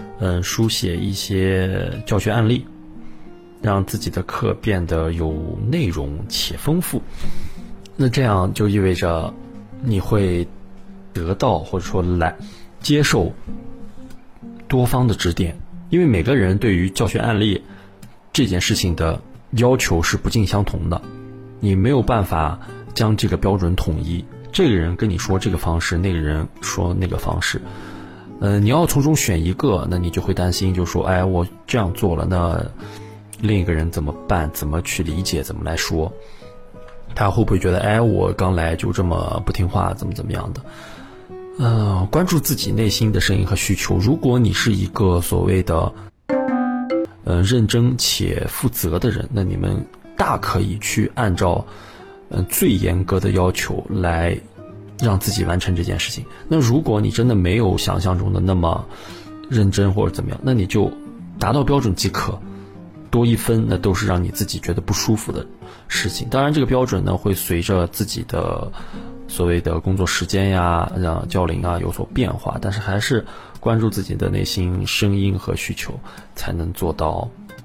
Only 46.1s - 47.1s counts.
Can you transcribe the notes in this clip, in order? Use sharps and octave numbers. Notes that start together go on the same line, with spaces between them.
C4 D4 C5
B3 C4
E4 C5